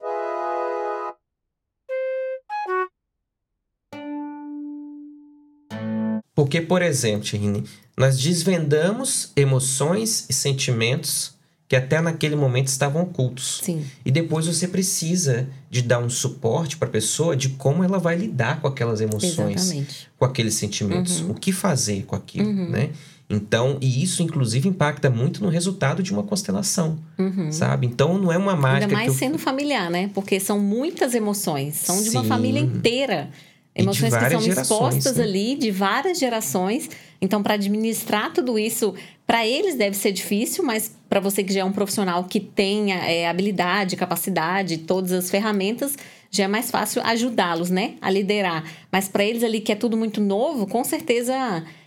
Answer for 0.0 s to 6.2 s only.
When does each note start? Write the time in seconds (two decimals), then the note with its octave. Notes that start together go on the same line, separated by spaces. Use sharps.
0.02 F4 G#4 B4 D#5 E5
1.89 C5
2.49 G#5
2.67 F#4
3.93 D4
5.71 A2 E3 A3